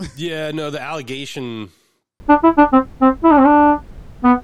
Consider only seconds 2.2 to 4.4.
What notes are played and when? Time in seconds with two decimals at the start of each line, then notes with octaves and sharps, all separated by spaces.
2.29 D4
2.44 E4
2.58 D4
2.73 C4
3.02 C4
3.24 E4
3.31 D4
3.38 C4
3.46 D4
4.24 B3